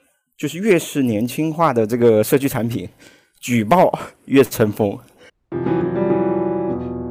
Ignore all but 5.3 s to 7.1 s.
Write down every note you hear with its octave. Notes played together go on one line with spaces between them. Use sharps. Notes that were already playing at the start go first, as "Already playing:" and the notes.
F2 C3 E3 F3
E3 F#3
E3 F#3
F3 G3
E3 F#3
E2 B2 F3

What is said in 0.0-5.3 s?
就是越是年轻化的这个社区产品，举报越成风，